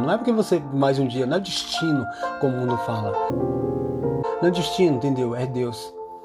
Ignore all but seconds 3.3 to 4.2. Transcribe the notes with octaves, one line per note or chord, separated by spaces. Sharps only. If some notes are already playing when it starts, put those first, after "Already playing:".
Already playing: E1 E2 C#3 C4 C#4 F4
G4
E1 G#4
C#3 A#4